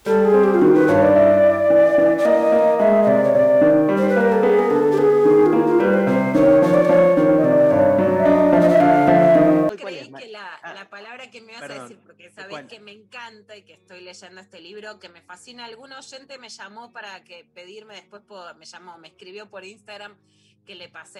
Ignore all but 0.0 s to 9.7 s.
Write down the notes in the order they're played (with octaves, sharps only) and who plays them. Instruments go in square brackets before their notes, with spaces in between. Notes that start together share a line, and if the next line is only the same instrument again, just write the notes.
[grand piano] G3 [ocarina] A4
[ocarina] G#4
[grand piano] C4
[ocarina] G4
F4
[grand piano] D#3 [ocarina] F#4
[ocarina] B4
[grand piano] G2 [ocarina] C#5
[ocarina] D5
[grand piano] E4
E4
E3
E3
[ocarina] D5
[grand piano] A#3 [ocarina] D#5
[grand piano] A#3
[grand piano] G#3 [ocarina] E5
[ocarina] D#5
[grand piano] C3 [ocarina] D5
[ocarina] C#5
[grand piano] C3 [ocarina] D5
[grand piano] D#3
G3
[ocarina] C5
B4
[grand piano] A#3 [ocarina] A#4
[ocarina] A4
[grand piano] B3 [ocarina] G#4
[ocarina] A#4
[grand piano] D3 [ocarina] A4
[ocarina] G4
[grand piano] B3 [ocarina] G#4
[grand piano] D#3
[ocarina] F4
[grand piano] A#3 [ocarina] E4
[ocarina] F4
[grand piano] G3 [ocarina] B4
[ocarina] C5
[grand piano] C3 [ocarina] C5
[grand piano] D#3 [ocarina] C#5
[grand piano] F3 [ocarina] C#5
[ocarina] D5
[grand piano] F3 [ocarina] C#5
[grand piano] D#3 [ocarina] C#5
[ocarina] D#5
[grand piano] C3 [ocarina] D5
[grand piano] G2 [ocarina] C#5
[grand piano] F#3 [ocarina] D5
[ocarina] E5
[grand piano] D4 [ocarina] D#5
[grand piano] F3 [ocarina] E5
[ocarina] D#5
E5
[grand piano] D3 [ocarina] F5
[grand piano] F3 [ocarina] E5
[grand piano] D#3 [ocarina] D#5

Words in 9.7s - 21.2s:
hoy, ¿cuál creí es? Que la, Ah, la palabra que me perdón. a decir, porque ¿De sabés cuál? que me encanta y que estoy leyendo este libro, que me fascina. Algún oyente me llamó para que pedirme después, por- me llamó, me escribió por Instagram que le pasé